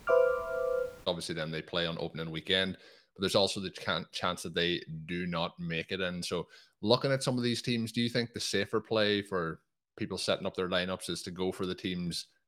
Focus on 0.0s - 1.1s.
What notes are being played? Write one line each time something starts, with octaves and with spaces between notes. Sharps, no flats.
B4 C5 E5 D6 F6